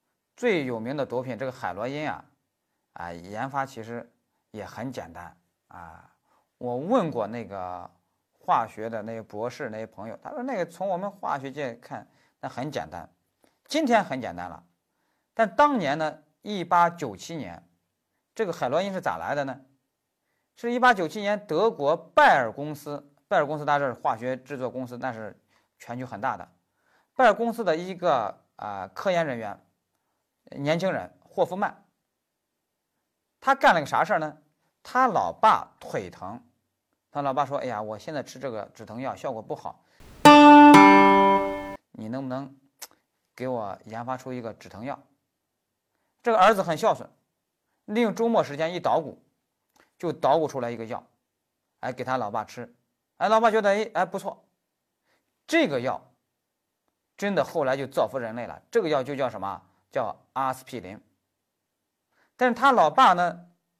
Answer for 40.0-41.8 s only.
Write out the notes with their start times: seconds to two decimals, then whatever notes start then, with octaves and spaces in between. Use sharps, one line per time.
40.25 D4
40.74 G3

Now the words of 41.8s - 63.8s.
你能不能给我研发出一个止疼药？”这个儿子很孝顺，利用周末时间一捣鼓，就捣鼓出来一个药，哎，给他老爸吃。哎，老爸觉得哎哎不错，这个药真的后来就造福人类了。这个药就叫什么？叫阿司匹林。但是他老爸呢，